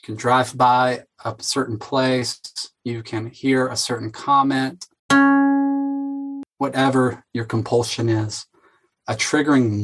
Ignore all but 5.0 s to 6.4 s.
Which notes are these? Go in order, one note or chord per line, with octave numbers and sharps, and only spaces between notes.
C#4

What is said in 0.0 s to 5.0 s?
can drive by a certain place, you can hear a certain comment,